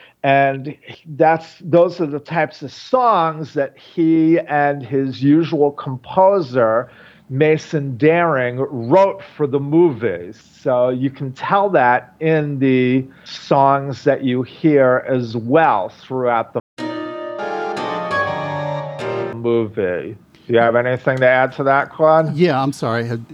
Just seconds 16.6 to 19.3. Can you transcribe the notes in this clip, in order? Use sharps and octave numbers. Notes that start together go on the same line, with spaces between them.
D#4 F4 D5 D#6
G3 G#3 F4 G#4 A4 F5
F3 D4 F#4 A4 D#5 F#5 C6 D#6
G2 C#4 D5 G5 G#5 C#6
D3 C#5 D#5 F#5 A#5
A#2 F3 G3 A3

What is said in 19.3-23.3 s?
movie. Do you have anything to add to that, Claude? Yeah, I'm sorry.